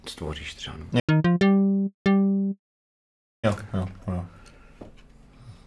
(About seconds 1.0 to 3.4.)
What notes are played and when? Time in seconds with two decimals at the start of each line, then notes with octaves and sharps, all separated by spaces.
1.09 D#3
1.24 F3
1.41 G3
2.06 G3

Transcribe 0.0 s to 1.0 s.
stvoříš třeba. No.